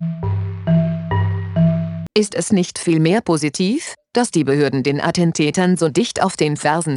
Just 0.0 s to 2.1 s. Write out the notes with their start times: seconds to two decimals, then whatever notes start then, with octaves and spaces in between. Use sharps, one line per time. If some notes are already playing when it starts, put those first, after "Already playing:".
Already playing: E3
0.23 G2
0.67 E3
1.11 G2
1.56 E3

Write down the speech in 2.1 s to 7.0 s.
Ist es nicht vielmehr positiv, dass die Behörden den Attentätern so dicht auf den Fersen